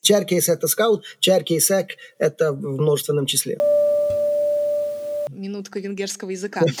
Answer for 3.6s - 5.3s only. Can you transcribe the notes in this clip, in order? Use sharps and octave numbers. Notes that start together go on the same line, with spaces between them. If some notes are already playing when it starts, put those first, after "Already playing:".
Already playing: D5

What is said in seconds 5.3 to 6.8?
Минутка венгерского языка.